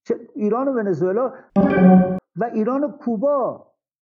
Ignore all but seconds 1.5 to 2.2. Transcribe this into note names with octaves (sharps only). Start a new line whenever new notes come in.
G3
C#4
G4
F#3